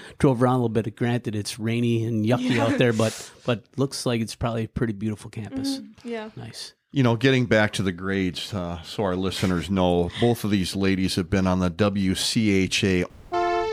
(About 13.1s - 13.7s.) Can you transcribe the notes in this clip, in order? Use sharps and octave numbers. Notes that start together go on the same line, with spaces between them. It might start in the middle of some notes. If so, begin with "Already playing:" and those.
F4 A4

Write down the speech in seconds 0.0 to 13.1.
drove around a little bit. Granted, it's rainy and yucky out there, but but looks like it's probably a pretty beautiful campus. Mm-hmm. yeah, Nice. You know, getting back to the grades, uh, so our listeners know, both of these ladies have been on the WCHA